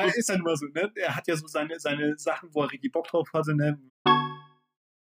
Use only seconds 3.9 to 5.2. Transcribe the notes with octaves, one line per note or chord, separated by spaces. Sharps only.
D3 B3 F#4 A5 C#6 G#6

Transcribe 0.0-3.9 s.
Ja, ist dann immer so, ne? Er hat ja so seine, seine Sachen, wo er richtig Bock drauf hatte, ne?